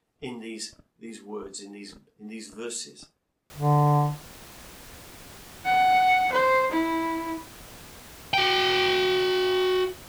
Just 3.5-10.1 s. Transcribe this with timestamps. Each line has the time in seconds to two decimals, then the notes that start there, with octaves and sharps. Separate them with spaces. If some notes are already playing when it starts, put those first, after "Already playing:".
3.56 D3
5.66 F#5
6.32 C5
6.71 E4
8.34 F#4 G5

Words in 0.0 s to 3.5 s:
in these, these words, in these, in these verses.